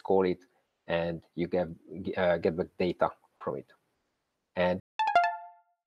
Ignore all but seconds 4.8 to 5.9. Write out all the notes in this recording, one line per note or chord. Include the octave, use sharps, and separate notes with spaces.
A5
G#5
F5
A5